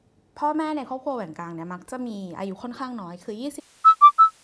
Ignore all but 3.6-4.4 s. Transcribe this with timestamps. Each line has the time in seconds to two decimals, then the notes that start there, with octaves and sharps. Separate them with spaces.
3.85 E6
4.02 D6
4.19 E6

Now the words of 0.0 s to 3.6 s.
พ่อแม่ในครอบครัวแหว่งกลางเนี่ยมักจะมีอายุค่อนข้างน้อยคือ